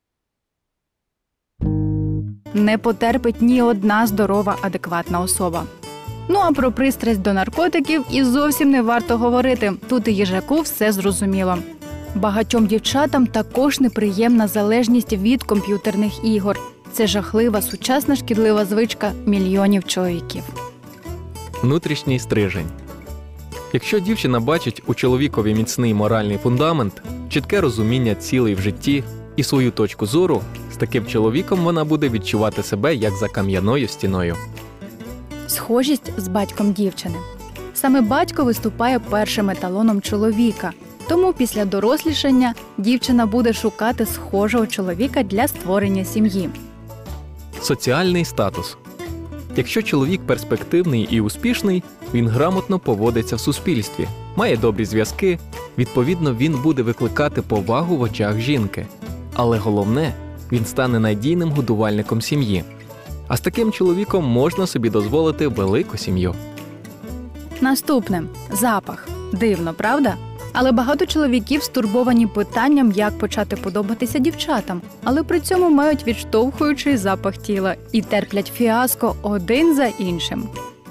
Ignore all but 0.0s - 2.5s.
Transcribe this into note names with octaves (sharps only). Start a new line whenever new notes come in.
G#1 G#2 D#3 G#3